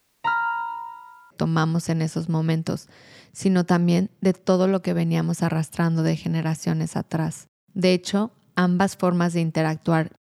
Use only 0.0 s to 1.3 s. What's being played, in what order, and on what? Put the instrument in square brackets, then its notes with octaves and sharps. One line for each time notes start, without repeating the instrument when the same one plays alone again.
[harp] A#5 B5 F6